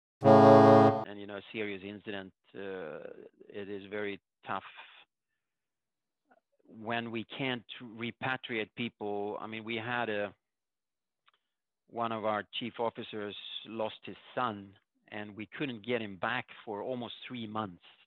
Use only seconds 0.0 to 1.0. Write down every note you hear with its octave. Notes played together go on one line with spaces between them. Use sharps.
A2 C#3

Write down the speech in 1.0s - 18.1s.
and you know a serious incident, uh, it is very tough. When we can't repatriate people, I mean, we had a one of our chief officers lost his son, and we couldn't get him back for almost three months.